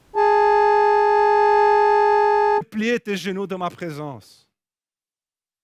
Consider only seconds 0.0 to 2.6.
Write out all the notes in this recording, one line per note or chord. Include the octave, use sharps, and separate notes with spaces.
G#4 A5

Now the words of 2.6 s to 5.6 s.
plier tes genoux dans ma présence